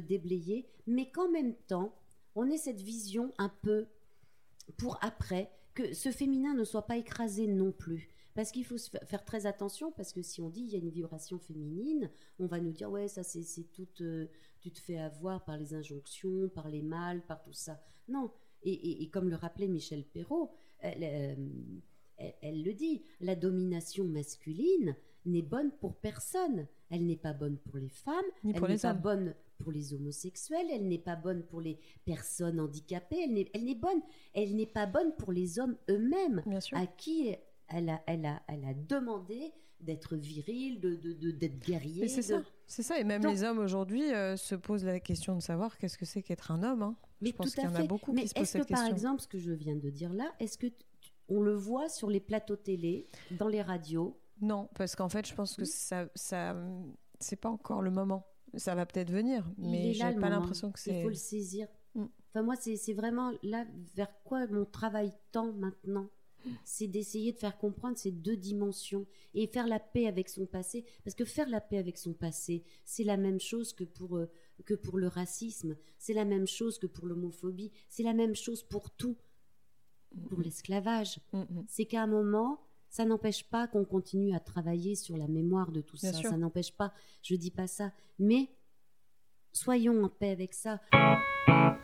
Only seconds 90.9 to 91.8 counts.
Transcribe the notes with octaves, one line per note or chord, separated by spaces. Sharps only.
C#3 E3 A3 C#4 E4 C#5
C#3 E3 A3 C#4 E4